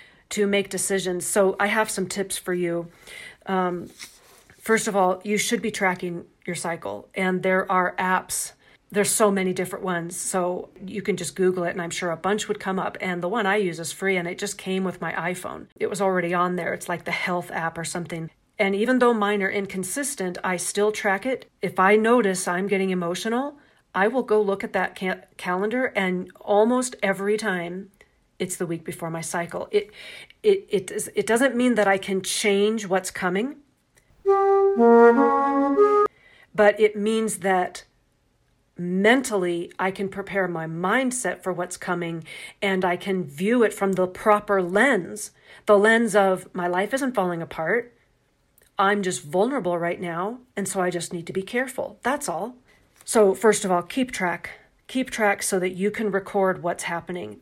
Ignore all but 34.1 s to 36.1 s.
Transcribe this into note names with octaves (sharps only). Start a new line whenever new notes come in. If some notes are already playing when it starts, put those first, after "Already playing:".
G4
A#3
C#4
G#4